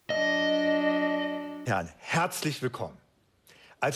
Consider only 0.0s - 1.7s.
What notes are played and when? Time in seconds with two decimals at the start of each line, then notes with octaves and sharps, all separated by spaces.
0.10 F#3 D4 D#5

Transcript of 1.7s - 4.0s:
Herren, herzlich willkommen. Als